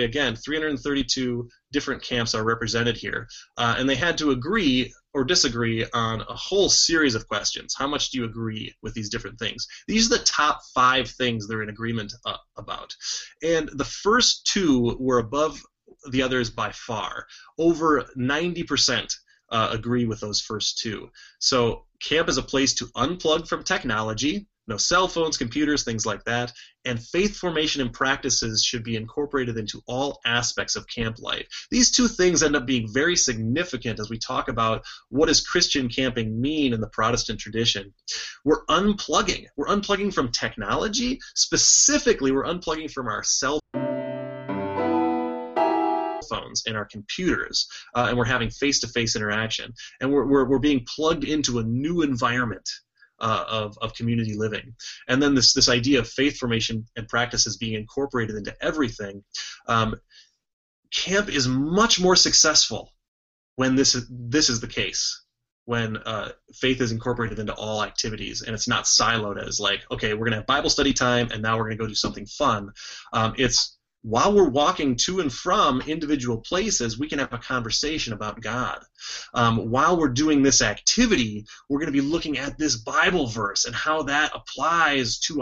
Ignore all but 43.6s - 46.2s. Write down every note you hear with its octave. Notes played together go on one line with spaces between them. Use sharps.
C3 D4
G2
B3 E4 B4 A5
E4 F#4 G4 E5 G#5 A#5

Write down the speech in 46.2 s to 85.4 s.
phones and our computers, uh, and we're having face-to-face interaction. And we're, we're, we're being plugged into a new environment uh, of, of community living. And then this, this idea of faith formation and practices being incorporated into everything. Um, camp is much more successful when this is, this is the case. When uh, faith is incorporated into all activities and it's not siloed as like, okay, we're going to have Bible study time and now we're going to go do something fun. Um, it's while we're walking to and from individual places, we can have a conversation about God. Um, while we're doing this activity, we're going to be looking at this Bible verse and how that applies to